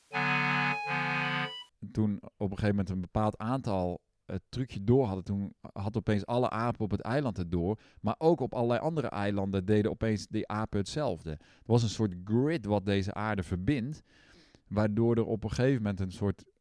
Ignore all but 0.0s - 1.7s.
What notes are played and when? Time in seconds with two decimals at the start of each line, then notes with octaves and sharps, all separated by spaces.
0.13 D3 F#3 B3 G#5
0.86 D3 F3 B3
1.22 B5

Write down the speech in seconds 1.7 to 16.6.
toen op een gegeven moment een bepaald aantal het trucje door hadden, toen had opeens alle apen op het eiland het door. Maar ook op allerlei andere eilanden deden opeens die apen hetzelfde. Er was een soort grid wat deze aarde verbindt. Waardoor er op een gegeven moment een soort